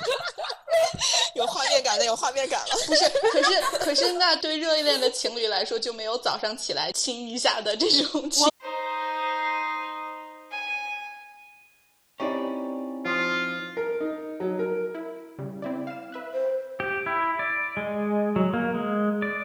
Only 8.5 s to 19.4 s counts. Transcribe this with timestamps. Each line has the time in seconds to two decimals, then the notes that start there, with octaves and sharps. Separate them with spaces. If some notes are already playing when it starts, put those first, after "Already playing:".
8.61 D#4 C5
10.51 G#5
12.20 C4 C#4 D#4 E4 G4 D5
13.05 F3 F4
13.77 A#4
14.00 D#4
14.40 F#3
14.59 A#4
14.95 E4
15.38 C#3 G3
15.62 C4 E4 D5
15.87 F5 E7
16.12 B4 E5 F#6
16.34 C5
16.80 G4
17.06 E4
17.39 D5
17.77 G#3
18.36 F#3
18.54 A#3
18.74 G#3
19.22 D5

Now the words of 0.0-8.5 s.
有画面感了，有画面感了。不是，可是可是，那对热恋的情侣来说，就没有早上起来亲一下的这种情况。